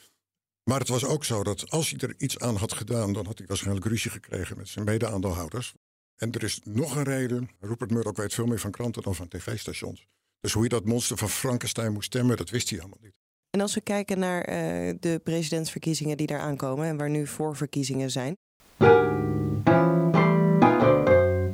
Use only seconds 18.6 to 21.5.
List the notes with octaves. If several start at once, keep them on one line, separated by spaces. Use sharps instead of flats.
D2 G#2 G4 A#4 F#5 G#5
E3 F3 C#4 E4
E3 G3 A3 C6
A3 B3 D#4 F4 G5 G#5
D2 B2 D3 C5 D5
F#2 C5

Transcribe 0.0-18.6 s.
Maar het was ook zo dat als hij er iets aan had gedaan, dan had hij waarschijnlijk ruzie gekregen met zijn mede-aandeelhouders. En er is nog een reden. Rupert Murdoch weet veel meer van kranten dan van tv-stations. Dus hoe je dat monster van Frankenstein moest stemmen, dat wist hij allemaal niet. En als we kijken naar uh, de presidentsverkiezingen die daar aankomen en waar nu voorverkiezingen zijn,